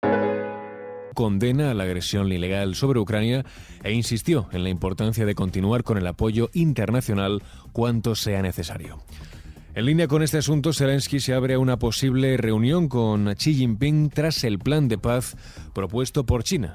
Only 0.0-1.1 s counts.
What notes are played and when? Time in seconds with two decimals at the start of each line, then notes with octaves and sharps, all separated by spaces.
0.03 G#2 G#3 B3 C#5
0.12 B4
0.22 G#4 C#5